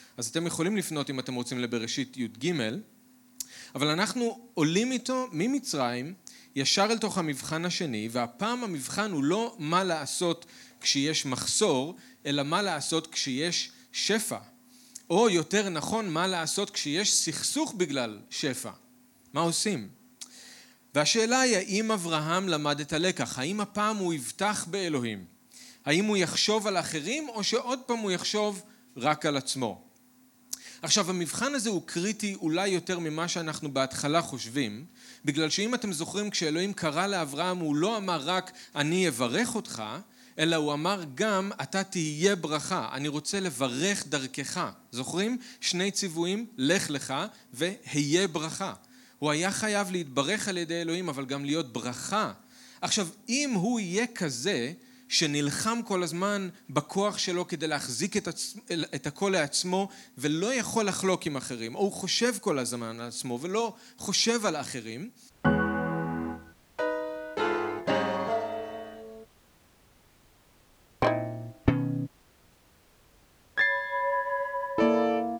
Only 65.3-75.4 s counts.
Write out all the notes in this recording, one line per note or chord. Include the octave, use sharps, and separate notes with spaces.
E2 G#3 B3 C#5 C#6 F#6
D#4 B4
G2 B3 F4 G#4 A4
G#2 F#3 C4 D#4 C#5
A3
A#2 C4 D#4 E4
B2 D#3 C#4
C#5 B5 G#6 A6 C7
A#3 E4 A4 D5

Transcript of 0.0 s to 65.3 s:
אז אתם יכולים לפנות אם אתם רוצים לבראשית י"ג, אבל אנחנו עולים איתו ממצרים ישר אל תוך המבחן השני, והפעם המבחן הוא לא מה לעשות כשיש מחסור, אלא מה לעשות כשיש שפע. או יותר נכון, מה לעשות כשיש סכסוך בגלל שפע. מה עושים? והשאלה היא האם אברהם למד את הלקח, האם הפעם הוא יבטח באלוהים, האם הוא יחשוב על אחרים או שעוד פעם הוא יחשוב רק על עצמו. עכשיו המבחן הזה הוא קריטי אולי יותר ממה שאנחנו בהתחלה חושבים, בגלל שאם אתם זוכרים כשאלוהים קרא לאברהם הוא לא אמר רק אני אברך אותך, אלא הוא אמר גם אתה תהיה ברכה, אני רוצה לברך דרכך. זוכרים? שני ציוויים, לך לך והיה ברכה. הוא היה חייב להתברך על ידי אלוהים, אבל גם להיות ברכה. עכשיו, אם הוא יהיה כזה, שנלחם כל הזמן בכוח שלו כדי להחזיק את, עצ... את הכל לעצמו ולא יכול לחלוק עם אחרים, או הוא חושב כל הזמן על עצמו ולא חושב על אחרים,